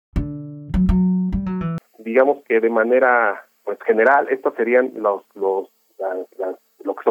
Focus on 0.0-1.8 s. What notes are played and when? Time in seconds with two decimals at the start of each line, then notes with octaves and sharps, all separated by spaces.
0.16 D3
0.74 F#3
0.89 F#3
1.33 G3
1.46 F#3
1.61 E3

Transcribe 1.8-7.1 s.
Digamos que de manera pues general estos serían los los las, las lo que se